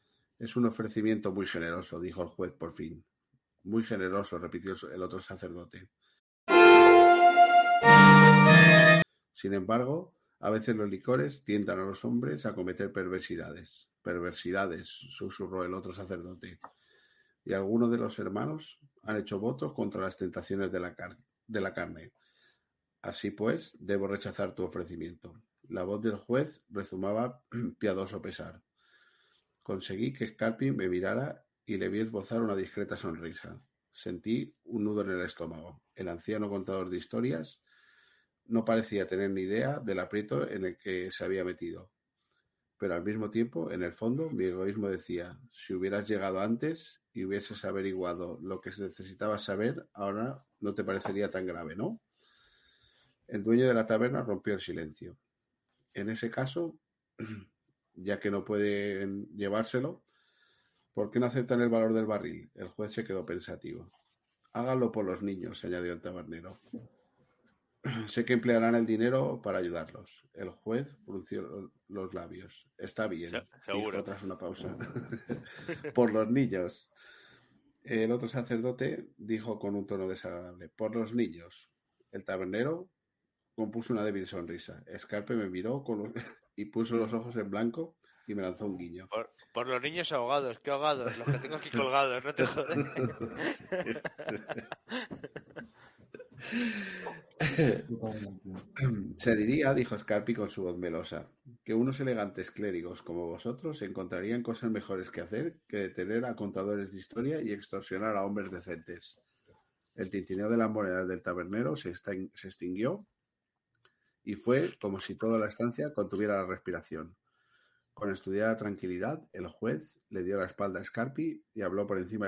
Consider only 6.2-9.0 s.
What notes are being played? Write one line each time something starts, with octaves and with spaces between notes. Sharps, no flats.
F4 G4 A4
F5
D3 G3 A#4 A#5 D6
E3 D#5 G#6 A6